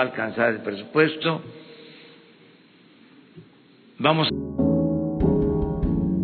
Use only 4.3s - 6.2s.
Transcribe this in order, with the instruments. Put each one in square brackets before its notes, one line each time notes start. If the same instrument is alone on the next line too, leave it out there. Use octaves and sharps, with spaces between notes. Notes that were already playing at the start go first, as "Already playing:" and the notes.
Already playing: [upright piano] D#2 C#3 G#3 F#4
E2 D#3 A3 C#4
[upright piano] D#2 C#3 G#3 [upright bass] F#3
[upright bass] E3
E3
[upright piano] F#2 E3 A3 [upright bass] F#3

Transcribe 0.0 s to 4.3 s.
alcanzar el presupuesto. Vamos